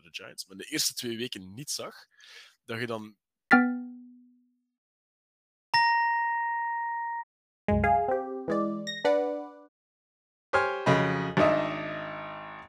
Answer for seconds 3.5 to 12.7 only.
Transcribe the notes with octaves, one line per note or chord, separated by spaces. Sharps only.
B3 G5 F6 A6 B6
A#5 A#6
C2 F#2 G#3
G#4 F5
C4 G4
E3 G#3 D5
A#6
D4 B4 D5 F#5
G4 C5 C#5 G#5 C6 F6
F2 C#3 F#3 D#5 B5
G#1 D4 D#4 D#5 E5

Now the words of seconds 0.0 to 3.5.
voor de Giants, maar in de eerste twee weken niet zag, dat je dan